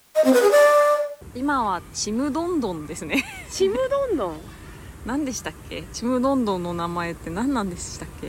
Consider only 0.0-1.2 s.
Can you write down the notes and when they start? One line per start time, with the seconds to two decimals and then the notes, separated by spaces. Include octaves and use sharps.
0.15 D#5
0.24 C4
0.33 B4
0.42 G#4
0.51 D5